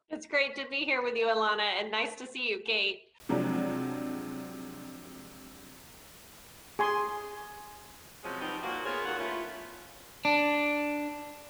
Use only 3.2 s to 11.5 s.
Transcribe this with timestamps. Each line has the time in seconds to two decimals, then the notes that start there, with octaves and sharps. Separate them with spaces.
3.29 C3 F3 F#3 G#3 D4
6.79 G#4 G#5 C6
8.23 C3 F3 F#3 G#3 C#4
8.41 F3 G3 B3 C4 D#4
8.63 A#2 A#3 F#4
8.85 B3 F4 G#4 A#4 B4 C#5
9.06 D#2 A#2 F4 F#4 A#4 F#5
9.18 A3 B3 C#4 E4 F4
10.25 D4